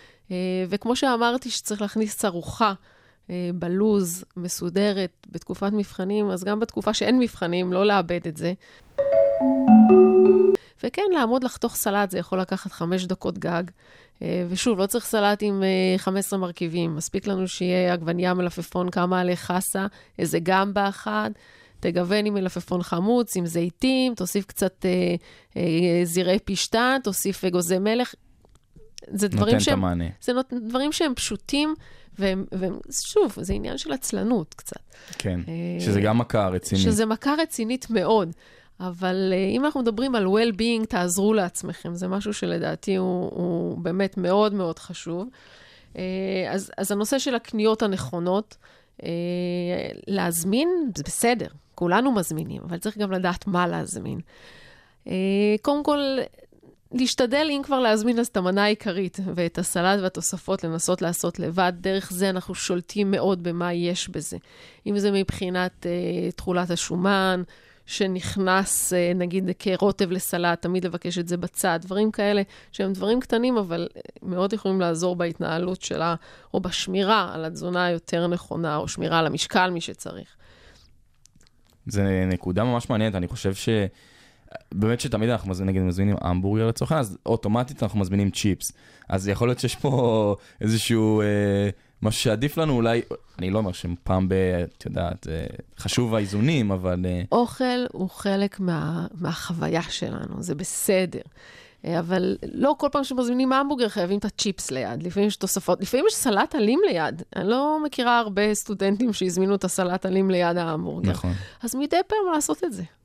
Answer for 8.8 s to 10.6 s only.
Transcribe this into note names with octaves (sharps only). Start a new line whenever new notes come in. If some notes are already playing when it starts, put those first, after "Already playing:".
C#5
E5
C4
A3
F#4
G4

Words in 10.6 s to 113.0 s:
וכן, לעמוד לחתוך סלט, זה יכול לקחת חמש דקות גג. אה, ושוב, לא צריך סלט עם אה, 15 מרכיבים, מספיק לנו שיהיה עגבנייה, מלפפון, כמה עלי חסה, איזה גמבה אחת. תגוון עם מלפפון חמוץ, עם זיתים, תוסיף קצת אה, אה, זרעי פשטן, תוסיף אגוזי מלך. זה דברים שהם. זה נות, דברים שהם פשוטים, והם, והם, שוב, זה עניין של עצלנות קצת. כן, אה, שזה גם מכה רצינית. שזה מכה רצינית מאוד. אבל אה, אם אנחנו מדברים על well-being, תעזרו לעצמכם. זה משהו שלדעתי הוא, הוא באמת מאוד מאוד חשוב. אה, אז, אז הנושא של הקניות הנכונות, אה, להזמין, זה בסדר, כולנו מזמינים, אבל צריך גם לדעת מה להזמין. אה, קודם כל, להשתדל, אם כבר להזמין, אז את המנה העיקרית ואת הסלט והתוספות לנסות לעשות לבד. דרך זה אנחנו שולטים מאוד במה יש בזה. אם זה מבחינת אה, תכולת השומן, שנכנס, אה, נגיד, כרוטב לסלט, תמיד לבקש את זה בצד, דברים כאלה שהם דברים קטנים, אבל אה, מאוד יכולים לעזור בהתנהלות שלה, או בשמירה על התזונה היותר נכונה, או שמירה על המשקל, מי שצריך. זה נקודה ממש מעניינת, אני חושב ש... באמת שתמיד אנחנו מזמין- נגיד מזמינים המבורגר לצורך העניין, אז אוטומטית אנחנו מזמינים צ'יפס. אז יכול להיות שיש פה איזשהו אה, משהו שעדיף לנו אולי, אני לא אומר שפעם ב... את יודעת, אה, חשוב האיזונים, אבל... אה, אוכל הוא חלק מה, מהחוויה שלנו, זה בסדר. אה, אבל לא כל פעם שמזמינים המבורגר חייבים את הצ'יפס ליד, לפעמים יש תוספות, לפעמים יש סלט אלים ליד. אני לא מכירה הרבה סטודנטים שהזמינו את הסלט אלים ליד ההמבורגר. נכון. אז מדי פעם לעשות את זה.